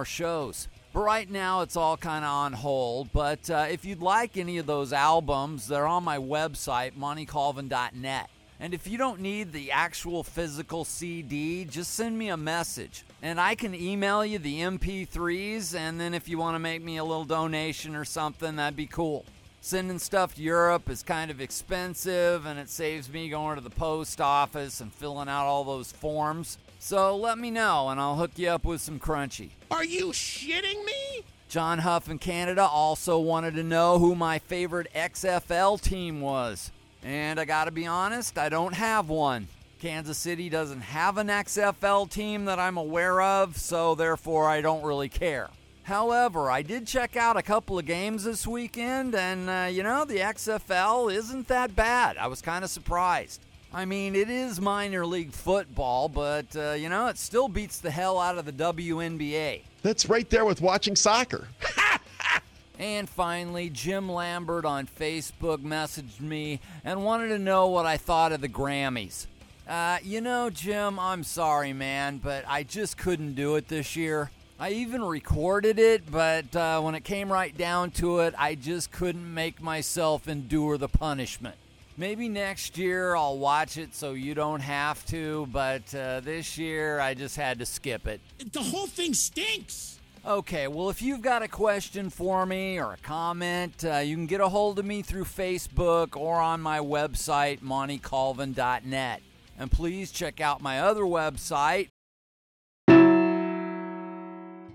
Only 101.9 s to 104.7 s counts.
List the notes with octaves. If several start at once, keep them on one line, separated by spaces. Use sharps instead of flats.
F#3 E4 A6 E7